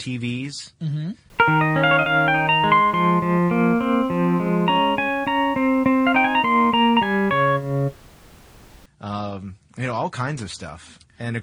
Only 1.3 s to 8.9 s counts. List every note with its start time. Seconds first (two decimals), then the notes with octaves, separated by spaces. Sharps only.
1.40 A#4
1.48 D#3
1.61 D#5
1.76 C#4
1.84 F5
1.91 C#5
1.99 D#5
2.06 D#3 F5
2.28 G5
2.34 D#4
2.49 A#5
2.64 G#3
2.72 C6
2.93 F3 C6
3.22 F3
3.51 A#3
3.81 C4
4.10 F3
4.40 G#3
4.68 C#4 A#5
4.98 C#4 G#5
5.27 C#4 A#5
5.56 C4
5.86 C4
6.07 F5
6.14 D#4 G5
6.24 G#5
6.35 A#5
6.44 A#3 C6
6.73 A#3 A#5
6.97 A#5
7.02 G3 G#5
7.31 C#3 C#5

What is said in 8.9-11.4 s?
um, you know, all kinds of stuff, and of